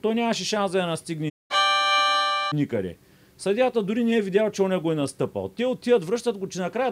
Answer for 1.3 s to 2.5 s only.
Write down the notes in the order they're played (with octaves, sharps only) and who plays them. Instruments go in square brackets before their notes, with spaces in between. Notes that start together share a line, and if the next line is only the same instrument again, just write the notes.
[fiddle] D5 G5